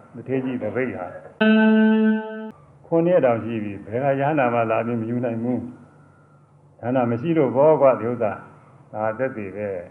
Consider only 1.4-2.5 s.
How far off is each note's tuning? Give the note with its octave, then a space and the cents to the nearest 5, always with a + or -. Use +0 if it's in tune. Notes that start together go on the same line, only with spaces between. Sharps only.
A3 -10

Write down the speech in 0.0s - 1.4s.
မထေကြီးတပိတ်ဟာ